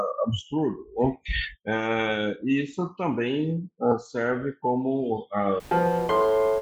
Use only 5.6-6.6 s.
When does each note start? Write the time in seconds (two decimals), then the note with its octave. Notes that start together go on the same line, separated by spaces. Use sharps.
5.71 B2 F3
6.09 A2 C6